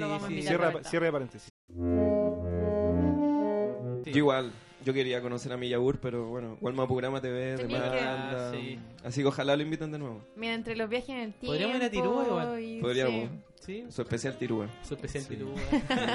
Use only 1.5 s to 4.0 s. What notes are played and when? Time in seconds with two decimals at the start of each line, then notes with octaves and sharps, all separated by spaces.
1.71 F2
1.92 G#3
2.12 F2
2.32 F2
2.53 G#3
2.74 F2
2.94 D4
3.15 D4
3.36 G#3
3.56 B2
3.77 B2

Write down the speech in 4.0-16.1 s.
Sí. Yo igual, yo quería conocer a Millabur, pero bueno, Walma Programa TV demanda. que- Ah, sí. Así que ojalá lo inviten de nuevo. Mira, entre los viajes en el tiempo. Podríamos ir a Tirúa igual. y- Podríamos. sí. Sí, Su especial Tirúa. su especial Tirúa.